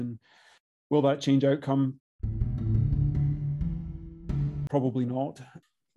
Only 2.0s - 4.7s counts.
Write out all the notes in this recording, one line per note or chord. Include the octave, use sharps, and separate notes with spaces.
A2
B2
A2
D3
D3
D3
E3
D3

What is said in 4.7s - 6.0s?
Probably not.